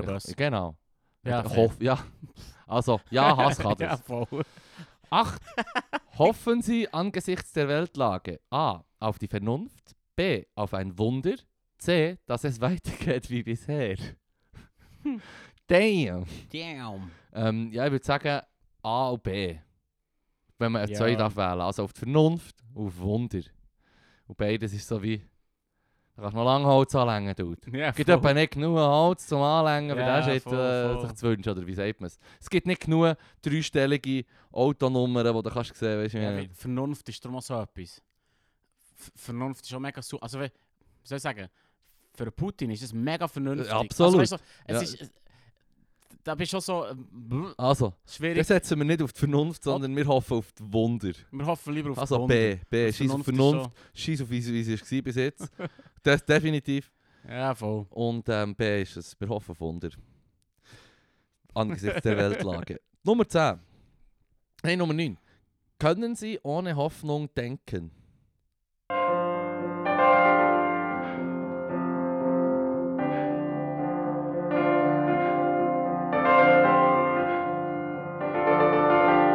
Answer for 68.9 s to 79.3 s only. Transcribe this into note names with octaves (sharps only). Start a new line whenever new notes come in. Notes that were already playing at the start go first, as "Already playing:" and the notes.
Already playing: G2 C5 F5
F3
G2
F3
G2 D5 G5
C5 F5
F3 C5 F5
D4 G4
G2 F4 A4
F3
F2
C3 F3
F2
C3 F3
F2
C3 F3
F2
C3 F3
D2 D4 G4
D3 F3
D2
D3 F3
D2
D3 F3
D4
D2 F4
D3 F3
F2 F4
D4 G4
D3 F3
F4
F2 F4
D3 F3
F2 A4 D5
C5 F5
D3 F3 C5 F5
F2 G4 C5
D3 F3
G2 F4
D3 F3
G2
D3 F3
G2 D4 G4
F4 A4
D3 F3 A4 D5
A4 D5
G2 A4 D5
F4 A4
D3 F3
D4 G4